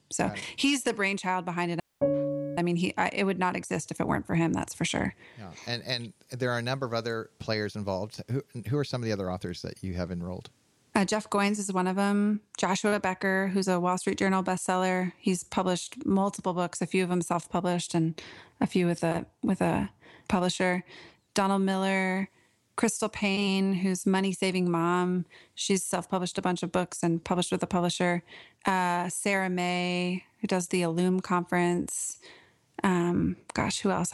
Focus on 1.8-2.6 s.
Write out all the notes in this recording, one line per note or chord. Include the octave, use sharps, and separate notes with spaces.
D3 C#5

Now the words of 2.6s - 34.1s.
I mean, he I, it would not exist if it weren't for him. That's for sure. Yeah, and and there are a number of other players involved. Who who are some of the other authors that you have enrolled? Uh, Jeff Goins is one of them. Joshua Becker, who's a Wall Street Journal bestseller, he's published multiple books, a few of them self-published, and a few with a with a publisher. Donald Miller, Crystal Paine, who's Money Saving Mom. She's self published a bunch of books and published with a publisher. Uh, Sarah Mae, who does the Allume conference. Um, gosh, who else?